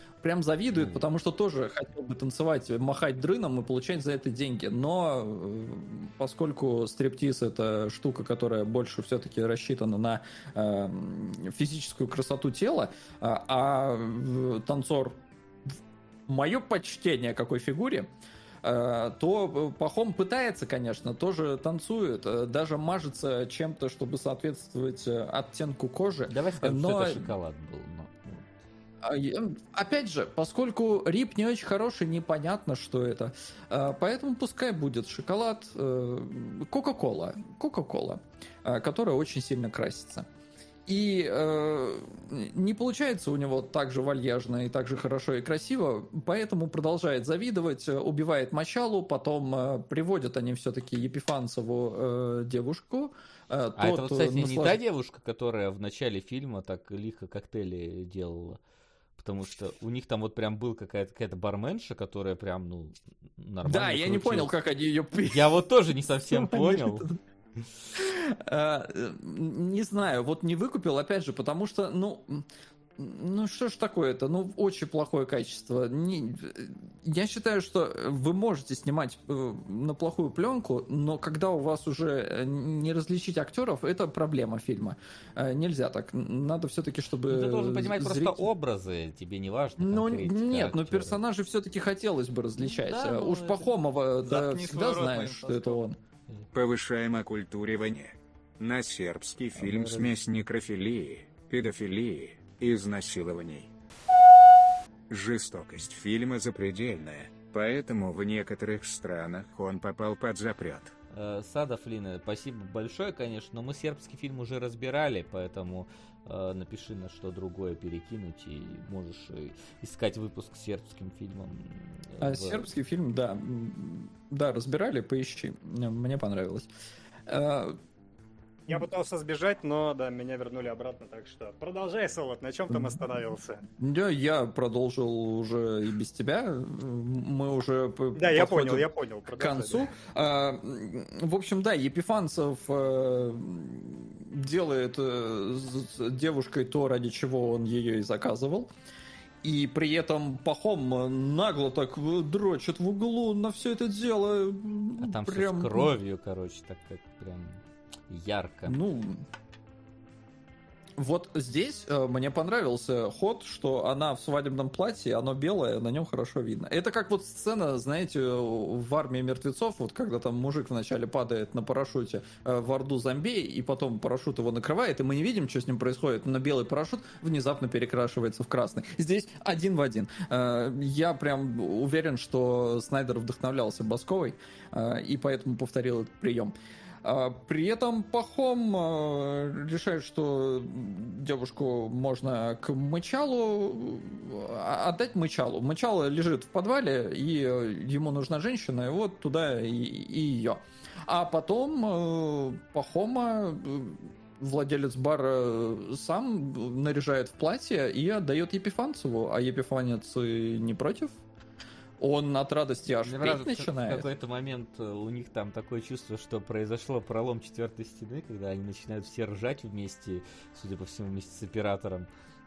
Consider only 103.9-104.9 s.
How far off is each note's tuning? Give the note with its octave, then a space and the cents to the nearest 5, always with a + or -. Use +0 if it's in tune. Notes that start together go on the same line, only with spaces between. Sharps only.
F#5 -25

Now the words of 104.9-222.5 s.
Жестокость фильма запредельная, поэтому в некоторых странах он попал под запрет. Э, Сада Флина, спасибо большое, конечно, но мы сербский фильм уже разбирали, поэтому э, напиши на что другое перекинуть и можешь э, искать выпуск с сербским фильмом. э, А в- сербский фильм, да, да, разбирали, поищи, мне понравилось. Я пытался сбежать, но да, меня вернули обратно, так что продолжай, Солод, на чем там остановился? Да, я продолжил уже и без тебя. Мы уже Да, я понял, я понял. к концу. А, В общем, да, Епифанцев э, делает э, с девушкой то, ради чего он ее и заказывал. И при этом Пахом нагло так э, дрочит в углу на все это дело. А там прям... с кровью, короче, так как прям ярко. Ну, Вот здесь э, мне понравился ход, что она в свадебном платье, оно белое, на нем хорошо видно. Это как вот сцена, знаете, в армии мертвецов, вот когда там мужик вначале падает на парашюте э, в орду зомби, и потом парашют его накрывает, и мы не видим, что с ним происходит, но белый парашют внезапно перекрашивается в красный. Здесь один в один. Э, я прям уверен, что Снайдер вдохновлялся Басковой, э, и поэтому повторил этот прием. А, При этом Пахом э, решает, что девушку можно к Мычалу э, отдать Мычалу. Мычало лежит в подвале, и ему нужна женщина, и вот туда и, ее. А потом э, Пахома э, владелец бара сам наряжает в платье и отдает Епифанцеву, а Епифанец э, не против. Он от радости аж Мне петь нравится, В начинает. какой-то момент э, у них там такое чувство, что произошло пролом четвертой стены, когда они начинают все ржать вместе, судя по всему, вместе с оператором.